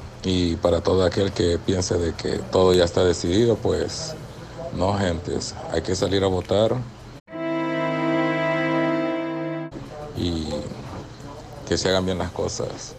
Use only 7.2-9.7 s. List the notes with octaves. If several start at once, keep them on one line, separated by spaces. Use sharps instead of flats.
D#3 C4 E4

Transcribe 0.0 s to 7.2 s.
y para todo aquel que piense de que todo ya está decidido, pues no, gentes, hay que salir a votar